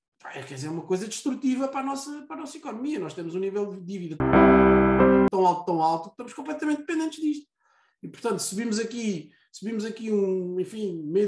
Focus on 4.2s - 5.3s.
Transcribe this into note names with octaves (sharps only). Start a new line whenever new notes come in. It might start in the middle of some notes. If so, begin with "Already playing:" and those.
Already playing: C2 C3 G3 E4
C2 C3 G3 E4
G3 C4 G4 C5